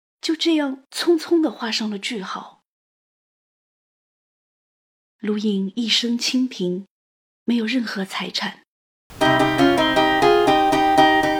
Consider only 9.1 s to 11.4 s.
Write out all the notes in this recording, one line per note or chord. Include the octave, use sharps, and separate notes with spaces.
C3 G3 D#4 G4
D#4 G4
C#4 F4
C4 D#4
D#4 G4
F4 G#4
D#4 G4
D#4 G4
D#4 G4
D#4 G4